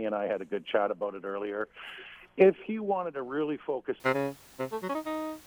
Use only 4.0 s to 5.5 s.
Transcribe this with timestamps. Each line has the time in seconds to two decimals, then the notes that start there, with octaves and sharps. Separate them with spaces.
4.05 C3
4.14 C#3
4.60 C3
4.72 A3
4.83 F#3
4.89 C#4
4.95 D#4
5.06 D#4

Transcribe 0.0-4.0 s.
and I had a good chat about it earlier. If he wanted to really focus